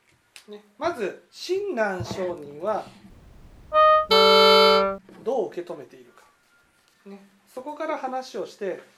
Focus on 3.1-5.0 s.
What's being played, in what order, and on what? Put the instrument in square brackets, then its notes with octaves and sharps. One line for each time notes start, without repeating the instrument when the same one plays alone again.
[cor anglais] D#5
[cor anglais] G3 [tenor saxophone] A4